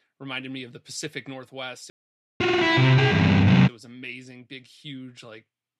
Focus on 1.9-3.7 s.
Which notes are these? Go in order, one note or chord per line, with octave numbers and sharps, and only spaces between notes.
F4 F#4
E4
C3
G#4 G5
E2 G2
C3 F#3